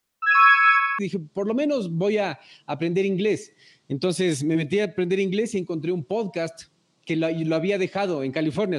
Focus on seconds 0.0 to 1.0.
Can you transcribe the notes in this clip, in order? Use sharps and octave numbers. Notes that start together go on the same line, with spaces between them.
C#6 E6 G#6 D#7